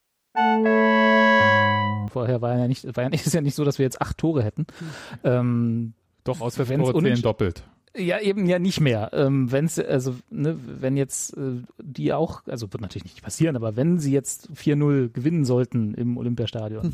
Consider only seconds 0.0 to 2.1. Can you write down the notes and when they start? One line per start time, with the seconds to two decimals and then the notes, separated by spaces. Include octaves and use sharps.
0.37 A3 F#5 A5
0.66 C#5 E5 B5
1.40 G#2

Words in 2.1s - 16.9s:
vorher war ja nicht, war ja nicht, ist ja nicht so, dass wir jetzt acht Tore hätten. Ähm, Doch, Auswärtstore zählen doppelt. ja, eben ja nicht mehr. Ähm, wenn's, also, ne, wenn jetzt äh, die auch, also wird natürlich nicht passieren, aber wenn sie jetzt 4-0 gewinnen sollten im Olympiastadion Mhm.